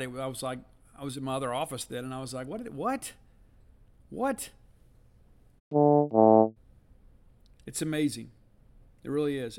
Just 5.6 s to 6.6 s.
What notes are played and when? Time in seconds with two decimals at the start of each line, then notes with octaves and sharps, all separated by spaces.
5.73 D3
6.14 A2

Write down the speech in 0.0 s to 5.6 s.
It, I was like, I was in my other office then, and I was like, what? What? What?